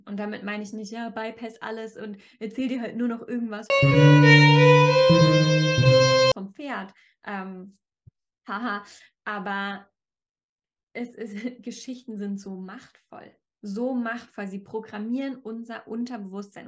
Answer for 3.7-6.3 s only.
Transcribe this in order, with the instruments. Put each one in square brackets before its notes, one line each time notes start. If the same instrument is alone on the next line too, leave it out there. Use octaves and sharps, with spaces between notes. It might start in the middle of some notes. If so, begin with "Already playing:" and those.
Already playing: [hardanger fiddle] C#5
[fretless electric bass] C#3
[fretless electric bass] D3 [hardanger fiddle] B4
[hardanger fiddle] A#4
B4
C5
[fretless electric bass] E3
D#3
B2
[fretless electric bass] C3 [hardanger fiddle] C5